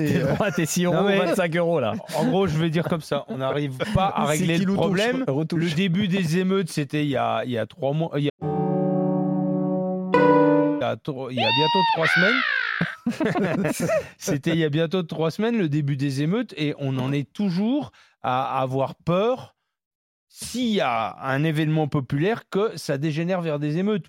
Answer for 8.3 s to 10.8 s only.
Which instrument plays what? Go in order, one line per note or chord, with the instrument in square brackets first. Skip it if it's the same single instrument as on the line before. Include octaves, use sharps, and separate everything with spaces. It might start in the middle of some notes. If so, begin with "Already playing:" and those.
[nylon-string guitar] D3 D#3 [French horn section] F#3
[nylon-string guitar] D#3 [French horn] D4 [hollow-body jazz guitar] B4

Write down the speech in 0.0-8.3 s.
T'es droit à tes 6 euros, 25 euros là. En gros, je vais dire comme ça. On n'arrive pas à régler le problème. Le début des émeutes, c'était il y a, il y a trois mois, il y